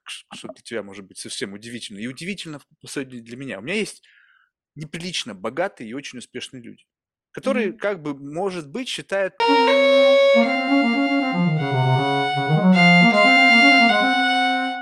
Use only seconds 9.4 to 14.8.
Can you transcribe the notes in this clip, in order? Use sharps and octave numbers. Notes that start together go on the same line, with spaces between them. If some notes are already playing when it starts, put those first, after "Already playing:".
Already playing: A#4
C#4
C4
C#5
A#3
C4 F5
C4
C#4
A#3
C#4
C#4
C4
F3
D#3
C#3 F#5
C3
C3
C#3
C#3
D#3
G#3
F#3
F3 F5
A#3
G#3 F5
C4
C4
A#3
C#4
C4
A#3
G#3 F#5
C4
C4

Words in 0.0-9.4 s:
что для тебя может быть совсем удивительно, и удивительно, по сути, для меня, у меня есть неприлично богатые и очень успешные люди, которые, mm-hmm. как бы, может быть, считают